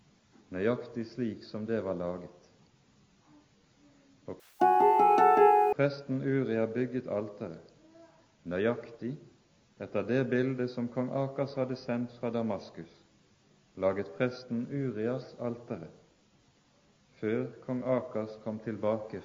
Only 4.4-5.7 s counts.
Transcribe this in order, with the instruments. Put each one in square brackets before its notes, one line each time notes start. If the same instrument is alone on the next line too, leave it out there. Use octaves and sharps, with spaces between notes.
[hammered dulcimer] F#4 [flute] G#5
[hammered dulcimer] G#4 [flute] A5
[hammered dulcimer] A4 [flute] G#5
[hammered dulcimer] A4 [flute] F#5
[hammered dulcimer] G#4 [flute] G#5